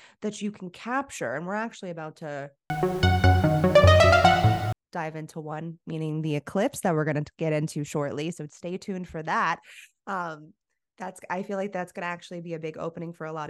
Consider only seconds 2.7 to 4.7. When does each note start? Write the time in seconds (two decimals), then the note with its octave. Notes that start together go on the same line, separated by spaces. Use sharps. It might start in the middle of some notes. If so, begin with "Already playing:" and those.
Already playing: D#3 F#5
2.83 F#3
3.03 F#2 F#5
3.24 F#2 F#5
3.44 D#3
3.64 F#3
3.75 D5
3.83 F#2 D#5
4.00 F#2 E5
4.12 F5
4.24 F3 F#5
4.44 A2